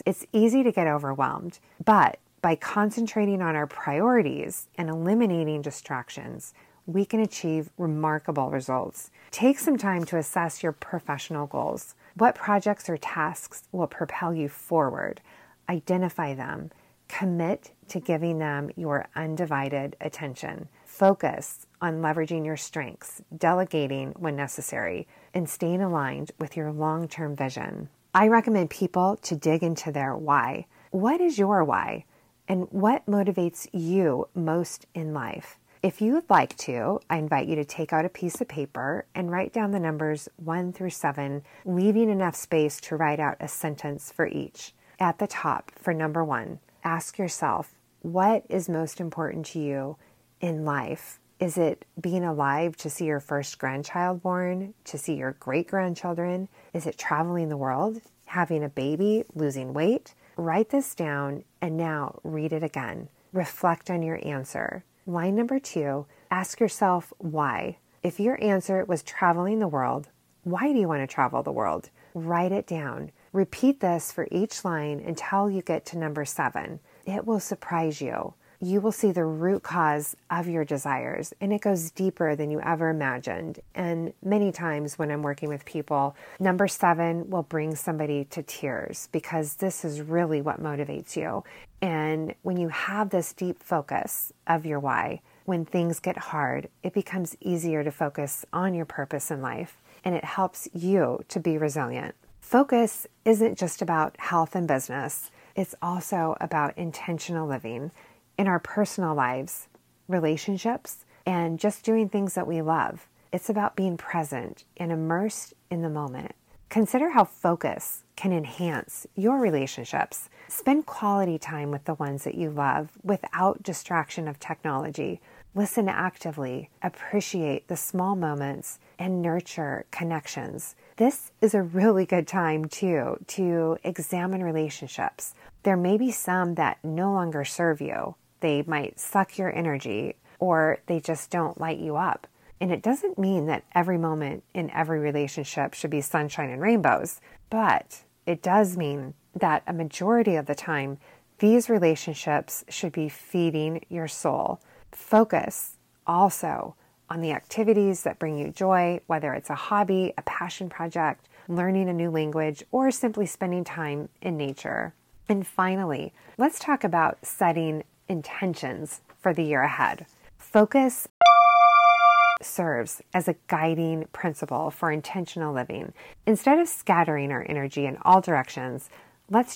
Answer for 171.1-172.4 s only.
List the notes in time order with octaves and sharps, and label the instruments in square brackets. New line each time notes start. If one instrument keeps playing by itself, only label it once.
[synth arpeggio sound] F5 D6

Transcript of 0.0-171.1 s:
it's easy to get overwhelmed. But by concentrating on our priorities and eliminating distractions, we can achieve remarkable results. Take some time to assess your professional goals. What projects or tasks will propel you forward? Identify them Commit to giving them your undivided attention. Focus on leveraging your strengths, delegating when necessary, and staying aligned with your long term vision. I recommend people to dig into their why. What is your why? And what motivates you most in life? If you would like to, I invite you to take out a piece of paper and write down the numbers 1 through 7, leaving enough space to write out a sentence for each. At the top, for number 1, ask yourself what is most important to you in life? Is it being alive to see your first grandchild born, to see your great grandchildren? Is it traveling the world, having a baby, losing weight? Write this down and now read it again. Reflect on your answer. Line number two ask yourself why. If your answer was traveling the world, why do you want to travel the world? Write it down. Repeat this for each line until you get to number seven. It will surprise you you will see the root cause of your desires and it goes deeper than you ever imagined. And many times when I'm working with people, number seven will bring somebody to tears because this is really what motivates you. And when you have this deep focus of your why, when things get hard, it becomes easier to focus on your purpose in life and it helps you to be resilient. Focus isn't just about health and business. It's also about intentional living in our personal lives, relationships, and just doing things that we love. It's about being present and immersed in the moment. Consider how focus can enhance your relationships. Spend quality time with the ones that you love without distraction of technology. Listen actively, appreciate the small moments, and nurture connections. This is a really good time, too, to examine relationships. There may be some that no longer serve you, they might suck your energy or they just don't light you up. And it doesn't mean that every moment in every relationship should be sunshine and rainbows, but it does mean that a majority of the time, these relationships should be feeding your soul. Focus also on the activities that bring you joy, whether it's a hobby, a passion project, learning a new language, or simply spending time in nature. And finally, let's talk about setting intentions for the year ahead. Focus